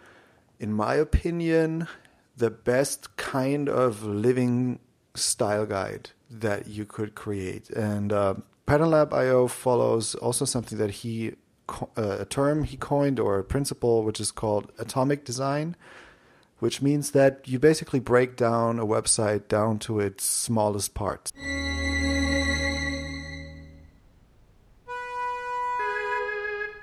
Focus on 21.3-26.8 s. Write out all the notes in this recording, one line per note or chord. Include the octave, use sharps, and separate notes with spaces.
D#2 C#4 B6 C7
B4
G#4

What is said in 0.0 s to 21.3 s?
in my opinion, the best kind of living style guide that you could create. And uh, Pattern Lab follows also something that he uh, a term he coined or a principle which is called atomic design, which means that you basically break down a website down to its smallest parts.